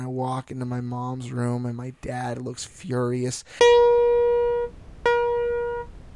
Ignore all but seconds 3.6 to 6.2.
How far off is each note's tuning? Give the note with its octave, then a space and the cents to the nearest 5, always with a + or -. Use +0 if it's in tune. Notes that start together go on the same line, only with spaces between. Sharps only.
A#4 +45
A#4 +40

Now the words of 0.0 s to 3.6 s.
I walk into my mom's room, and my dad looks furious,